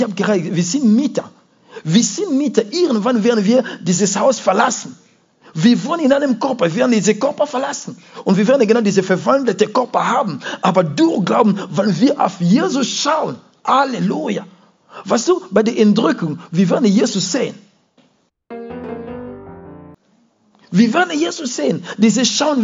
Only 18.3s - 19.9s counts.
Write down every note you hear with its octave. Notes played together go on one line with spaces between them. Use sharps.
G3 A#3
F2 B3
A3
D3 A#3
G1 B3
G3
F2
D3